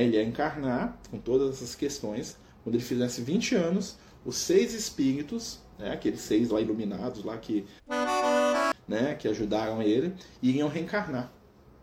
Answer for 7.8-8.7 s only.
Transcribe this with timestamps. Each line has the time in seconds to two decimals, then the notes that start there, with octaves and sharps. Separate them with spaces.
7.89 B3 D4
8.05 D4 F#4
8.22 B3 D4
8.54 C#4 E4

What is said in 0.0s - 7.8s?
Ele ia encarnar com todas essas questões. Quando ele fizesse 20 anos, os seis espíritos, né, aqueles seis lá iluminados lá que,